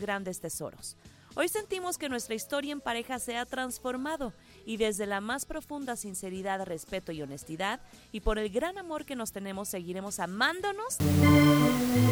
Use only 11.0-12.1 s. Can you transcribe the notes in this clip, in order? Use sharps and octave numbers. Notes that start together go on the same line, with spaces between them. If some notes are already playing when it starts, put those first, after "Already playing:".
Already playing: F#2 D3
D4 C6
B3
A2 C6